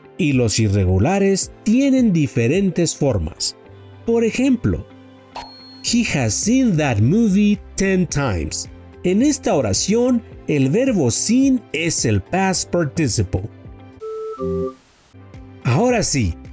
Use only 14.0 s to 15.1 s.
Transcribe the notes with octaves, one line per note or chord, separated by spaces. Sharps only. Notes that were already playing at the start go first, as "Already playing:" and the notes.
Already playing: A4
F2 F3 G4